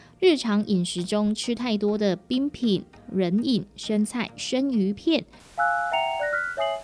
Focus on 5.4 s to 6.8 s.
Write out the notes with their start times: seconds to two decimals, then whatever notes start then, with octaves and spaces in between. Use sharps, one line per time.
5.58 F5 G#5 E6 F#6
5.92 E5 F#5 G5 A#5 C#7 F7
6.20 D5 F#6 A#6
6.33 F6 F#6 B6
6.57 C#5 E5 G#5 D#6 C7 F#7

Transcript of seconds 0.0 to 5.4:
日常饮食中吃太多的冰品、冷饮、生菜、生鱼片